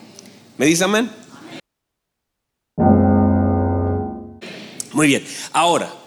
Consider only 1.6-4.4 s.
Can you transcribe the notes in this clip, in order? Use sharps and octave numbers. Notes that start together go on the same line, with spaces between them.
F#1 C#2 C4